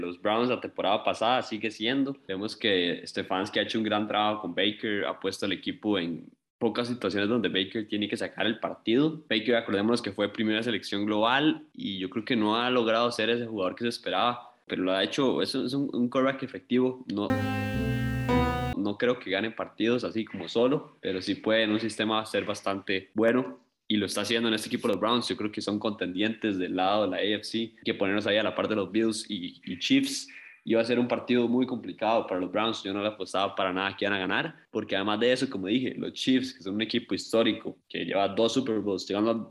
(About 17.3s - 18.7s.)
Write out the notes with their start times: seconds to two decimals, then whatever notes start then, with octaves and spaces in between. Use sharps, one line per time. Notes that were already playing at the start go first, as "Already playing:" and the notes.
Already playing: G#2 G#3 B3 C4
17.73 C2 B2 A3
18.29 D2 C3 E3 B3